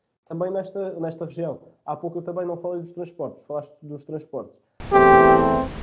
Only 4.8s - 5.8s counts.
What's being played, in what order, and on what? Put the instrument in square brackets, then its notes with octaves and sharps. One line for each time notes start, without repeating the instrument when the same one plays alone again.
[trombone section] E2 E3 A3 C4 G4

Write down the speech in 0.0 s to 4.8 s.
também nesta, nesta região. Há pouco eu também não falei dos transportes, falaste dos transportes.